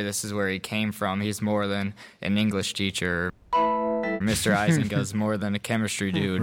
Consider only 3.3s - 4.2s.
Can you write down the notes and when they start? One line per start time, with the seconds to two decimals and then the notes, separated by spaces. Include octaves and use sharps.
3.53 A3 E4 B4 E5 B5
4.03 G3 E4 A4 E5